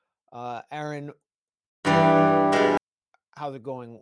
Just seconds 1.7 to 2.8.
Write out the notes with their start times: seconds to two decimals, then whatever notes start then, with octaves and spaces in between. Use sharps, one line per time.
1.85 G2 E3 G3
2.52 B2 G3 G#3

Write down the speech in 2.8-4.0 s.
how's it going?